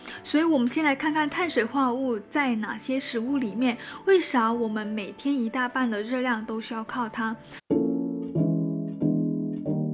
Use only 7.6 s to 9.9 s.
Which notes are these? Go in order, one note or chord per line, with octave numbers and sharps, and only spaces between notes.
F3 A#3 C#4 E4 A4
E3 G#3 C#4
E3 G#3 B3 D4
D#3 G3 A#3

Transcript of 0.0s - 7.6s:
所以我们先来看看碳水化合物在哪些食物里面，为啥我们每天一大半的热量都需要靠它？